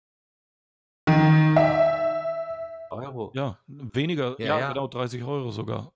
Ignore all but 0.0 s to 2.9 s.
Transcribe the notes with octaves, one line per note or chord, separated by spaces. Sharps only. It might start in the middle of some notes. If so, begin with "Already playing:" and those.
D#3
E5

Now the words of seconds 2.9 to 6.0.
Euro. Ja, weniger, ja, ja, ja, genau 30 Euro sogar.